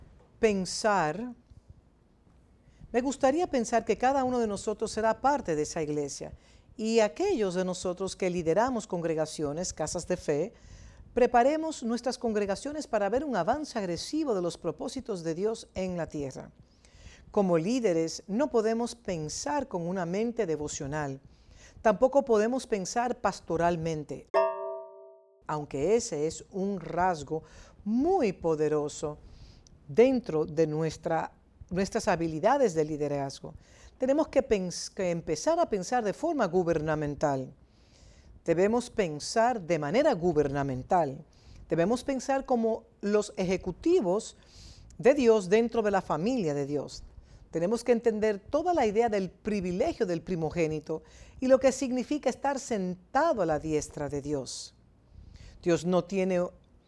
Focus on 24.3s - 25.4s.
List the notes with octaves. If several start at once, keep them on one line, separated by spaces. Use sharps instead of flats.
G4 D5 E5 A#5 B5 D6